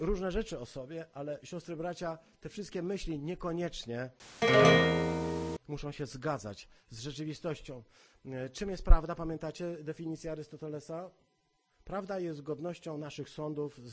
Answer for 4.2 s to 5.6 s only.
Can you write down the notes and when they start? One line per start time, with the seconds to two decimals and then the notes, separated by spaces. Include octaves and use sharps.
4.42 A#3
4.48 C3
4.53 G#3
4.59 E2
4.65 A#3